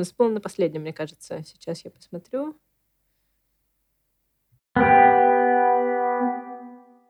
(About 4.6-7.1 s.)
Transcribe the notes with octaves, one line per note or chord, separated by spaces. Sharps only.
B3 G4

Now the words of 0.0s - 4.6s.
всплыл на последнем, мне кажется. Сейчас я посмотрю.